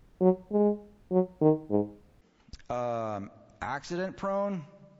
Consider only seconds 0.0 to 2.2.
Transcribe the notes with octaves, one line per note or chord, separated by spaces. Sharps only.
F#3
G#3
F#3
D#3
G#2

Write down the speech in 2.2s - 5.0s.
um, accident prone,